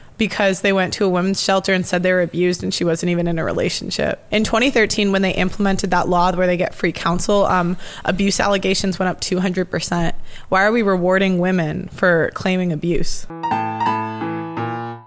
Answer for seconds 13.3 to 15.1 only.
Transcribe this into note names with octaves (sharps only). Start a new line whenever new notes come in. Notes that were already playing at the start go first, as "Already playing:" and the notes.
Already playing: E3
A#5
A2 G5 A5
A#5
A2 A5 B5
E3
A#2